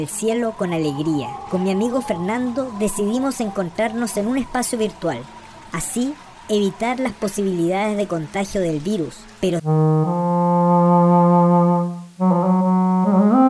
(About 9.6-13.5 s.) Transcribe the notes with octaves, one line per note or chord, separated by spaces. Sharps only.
D#3
F3
F#3
F3
F#3
F#3
G#3
F#3
G#3
C4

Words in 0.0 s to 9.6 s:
el cielo con alegría. Con mi amigo Fernando decidimos encontrarnos en un espacio virtual. Así evitar las posibilidades de contagio del virus, pero